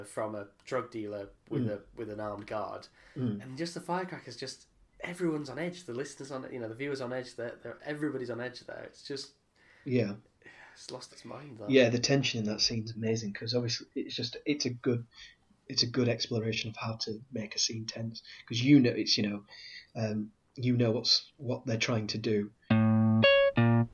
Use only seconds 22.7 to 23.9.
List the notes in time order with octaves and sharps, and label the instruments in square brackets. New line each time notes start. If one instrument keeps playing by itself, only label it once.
[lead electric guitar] A2
C#5
A#2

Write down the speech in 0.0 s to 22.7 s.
from a drug dealer with a with an armed guard, and just the firecrackers, just everyone's on edge. The listeners on, you know, the viewers on edge. They're, they're everybody's on edge there. It's just yeah. It's lost its mind. That. Yeah, the tension in that scene's amazing because obviously it's just it's a good it's a good exploration of how to make a scene tense because you know it's you know um, you know what's what they're trying to do,